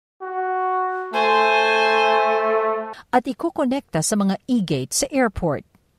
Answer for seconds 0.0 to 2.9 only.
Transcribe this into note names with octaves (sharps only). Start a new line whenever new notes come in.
F#4
A3 C5 G#5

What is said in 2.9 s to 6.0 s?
at ikukonekta sa mga e-gate sa airport.